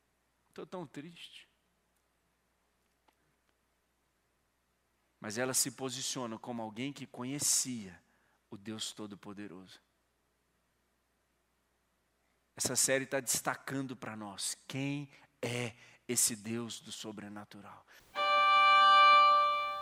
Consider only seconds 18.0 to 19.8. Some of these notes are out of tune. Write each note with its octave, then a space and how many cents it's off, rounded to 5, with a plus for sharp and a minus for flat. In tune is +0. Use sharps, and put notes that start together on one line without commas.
D5 +0 G5 +0